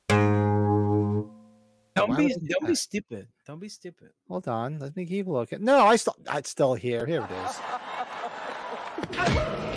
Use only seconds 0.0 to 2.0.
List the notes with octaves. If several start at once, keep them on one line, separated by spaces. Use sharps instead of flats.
G#2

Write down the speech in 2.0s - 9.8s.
Don't Why be do don't be stupid. Don't be stupid. Hold on. Let me keep looking. No, I still. It's still here. Here it is.